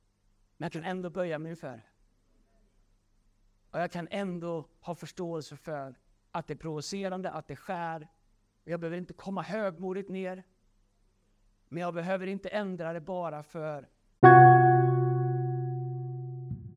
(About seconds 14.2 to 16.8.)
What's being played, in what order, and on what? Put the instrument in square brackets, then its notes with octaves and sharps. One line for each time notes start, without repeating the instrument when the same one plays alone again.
[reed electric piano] C3 F4 F#4 F#5 C#6 G#6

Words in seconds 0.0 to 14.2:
Men jag kan ändå böja mig för det. Och jag kan ändå ha förståelse för att det är provocerande, att det skär. Jag behöver inte komma högmodigt ner. Men jag behöver inte ändra det bara för